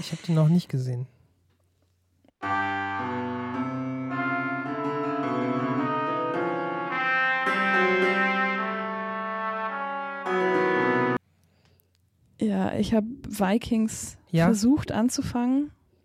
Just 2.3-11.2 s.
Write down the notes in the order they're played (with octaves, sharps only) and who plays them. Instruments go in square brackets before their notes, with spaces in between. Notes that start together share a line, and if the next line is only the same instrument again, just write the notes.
[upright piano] G2 [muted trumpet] G4
[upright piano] B2
C3
[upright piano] C#3 [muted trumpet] F4
[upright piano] D3 [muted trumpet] E4
[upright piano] D3
C#3
B2
C3
D3
[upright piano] D3 [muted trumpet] D#4
[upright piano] E3
[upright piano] F3 [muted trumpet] C#4
[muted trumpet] C4
[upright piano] G3 [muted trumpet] C4
[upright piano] F#3
G3
[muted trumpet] A3
C#4
[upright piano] F#3 [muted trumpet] B3
[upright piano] E3
D#3
B2
C3